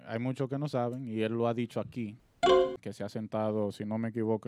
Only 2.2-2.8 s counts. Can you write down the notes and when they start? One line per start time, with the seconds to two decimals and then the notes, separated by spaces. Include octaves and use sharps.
2.43 F5
2.46 F#4
2.49 C5